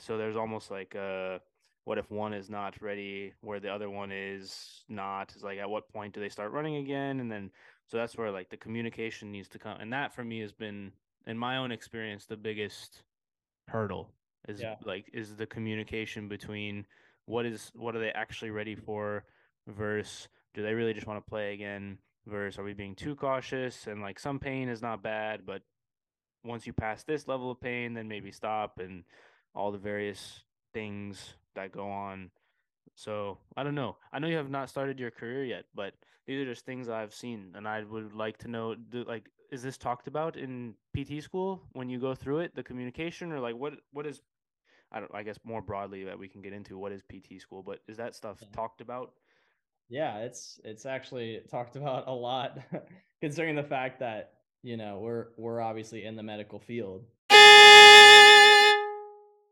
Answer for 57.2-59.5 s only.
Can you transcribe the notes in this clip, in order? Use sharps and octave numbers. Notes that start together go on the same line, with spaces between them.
G#4 A6